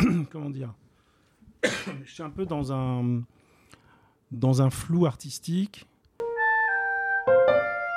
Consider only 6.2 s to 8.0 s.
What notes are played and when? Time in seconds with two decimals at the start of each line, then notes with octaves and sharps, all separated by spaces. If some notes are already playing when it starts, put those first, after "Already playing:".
Already playing: A#4
6.38 A5
6.68 G5
7.27 C5 F5
7.48 D5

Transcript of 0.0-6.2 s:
comment dire, je suis un peu dans un, flou artistique,